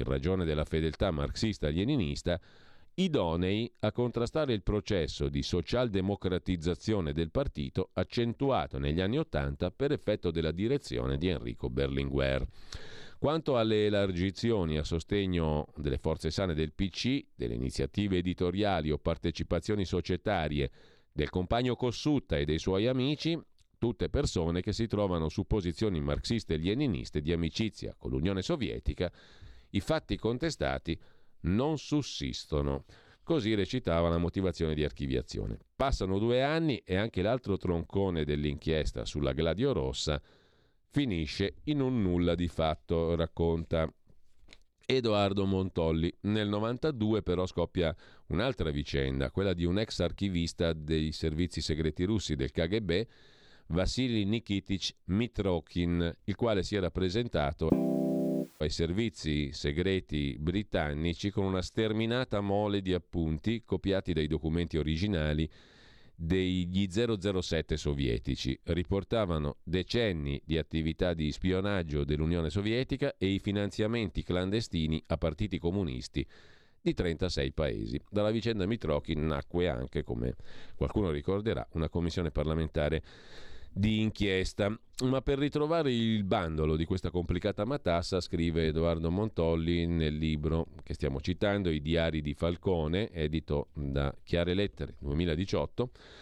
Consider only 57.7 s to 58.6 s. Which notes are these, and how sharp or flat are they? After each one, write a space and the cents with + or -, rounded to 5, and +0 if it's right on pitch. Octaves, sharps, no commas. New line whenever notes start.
E3 +0 G3 +0 C4 +0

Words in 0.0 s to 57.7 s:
ragione della fedeltà marxista-leninista, idonei a contrastare il processo di socialdemocratizzazione del partito accentuato negli anni Ottanta per effetto della direzione di Enrico Berlinguer. Quanto alle elargizioni a sostegno delle forze sane del PC, delle iniziative editoriali o partecipazioni societarie del compagno Cossutta e dei suoi amici, tutte persone che si trovano su posizioni marxiste e leniniste di amicizia con l'Unione Sovietica, i fatti contestati non sussistono. Così recitava la motivazione di archiviazione. Passano due anni e anche l'altro troncone dell'inchiesta sulla Gladio Rossa finisce in un nulla di fatto, racconta Edoardo Montolli. Nel 92 però scoppia un'altra vicenda, quella di un ex archivista dei servizi segreti russi del KGB, Vassili Nikitich Mitrokin, il quale si era presentato